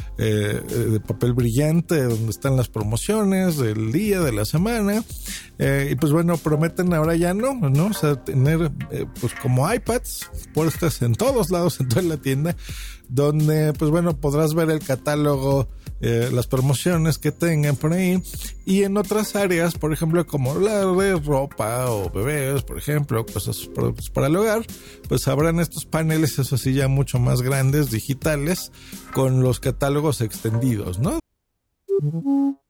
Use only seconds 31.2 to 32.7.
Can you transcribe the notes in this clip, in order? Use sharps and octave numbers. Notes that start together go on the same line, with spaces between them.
G4
D3
E3
C#4